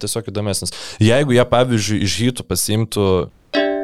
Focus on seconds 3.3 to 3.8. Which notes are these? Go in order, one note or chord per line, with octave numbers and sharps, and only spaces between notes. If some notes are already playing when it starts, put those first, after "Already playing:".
D4 G4 D5 E5